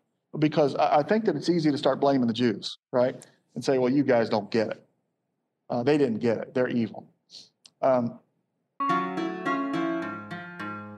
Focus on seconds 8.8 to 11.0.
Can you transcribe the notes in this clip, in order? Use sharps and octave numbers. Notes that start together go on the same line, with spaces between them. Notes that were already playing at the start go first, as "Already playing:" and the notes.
Already playing: C#4
F#3 F4
A3 E4
C#4 F4
F3 E4
G#2
F3
G#2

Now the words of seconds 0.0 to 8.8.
because I think that it's easy to start blaming the Jews, right? And say, well, you guys don't get it. Uh, they didn't get it. They're evil. Um,